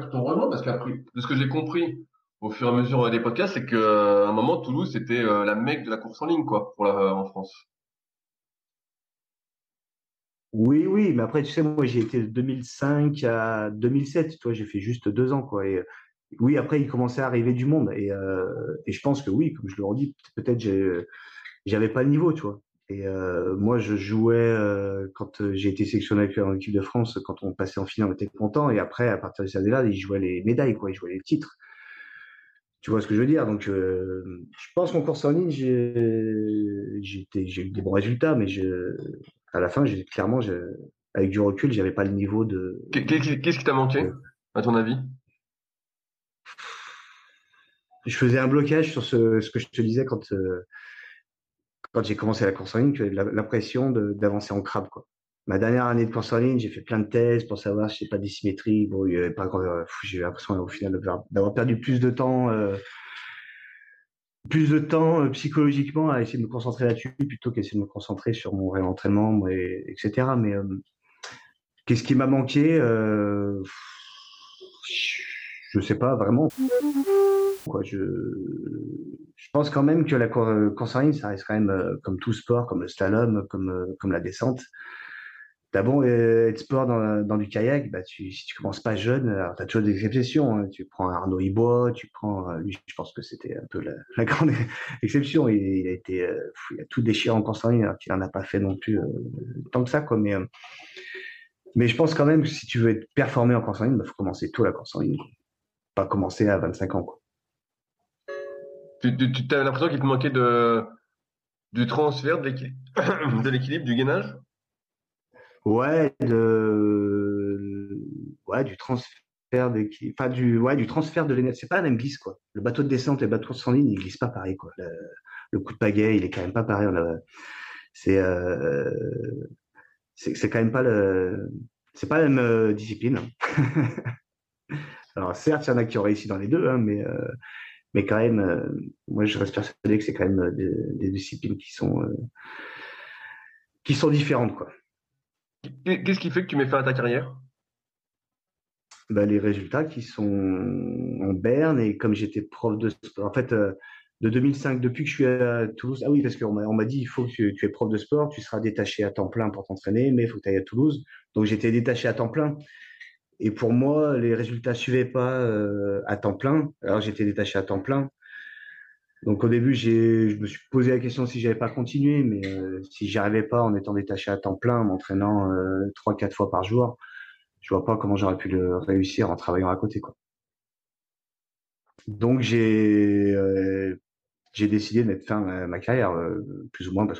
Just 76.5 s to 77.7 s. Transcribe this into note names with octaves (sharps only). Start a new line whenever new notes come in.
C4
B4
D4
C#4
G4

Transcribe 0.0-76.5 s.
qui t'ont rejoint parce qu'après de ce que j'ai compris au fur et à mesure des podcasts c'est qu'à un moment Toulouse c'était euh, la mecque de la course en ligne quoi pour en France oui, oui, mais après, tu sais, moi, j'ai été de 2005 à 2007. Toi, j'ai fait juste deux ans, quoi. Et oui, après, il commençait à arriver du monde. Et, euh, et je pense que oui, comme je le redis, peut-être j'avais pas le niveau, tu vois. Et euh, moi, je jouais euh, quand j'ai été sélectionné avec en équipe de France, quand on passait en finale, on était content. Et après, à partir de cette année-là, il jouait les médailles, quoi. Il jouait les titres. Tu vois ce que je veux dire? Donc, euh, je pense qu'en course en ligne, j'ai eu des bons résultats, mais je, à la fin, clairement, avec du recul, j'avais pas le niveau de. Qu'est-ce qui t'a manqué, à ton avis? Je faisais un blocage sur ce, ce que je te disais quand euh, quand j'ai commencé la course en ligne, j'avais l'impression d'avancer en crabe quoi. Ma dernière année de course en ligne, j'ai fait plein de tests pour savoir si j'ai pas dissymétrie. Bon, il avait pas euh, j'ai l'impression au final d'avoir perdu plus de temps, euh, plus de temps euh, psychologiquement à essayer de me concentrer là-dessus plutôt qu'à essayer de me concentrer sur mon réel entraînement, et, etc. Mais qu'est-ce qui m'a manqué je sais pas vraiment